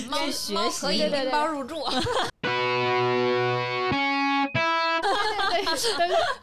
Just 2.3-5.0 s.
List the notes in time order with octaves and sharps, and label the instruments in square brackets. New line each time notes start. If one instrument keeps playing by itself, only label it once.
[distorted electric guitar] F#4 B4
C#4
E4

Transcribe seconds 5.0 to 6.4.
对对这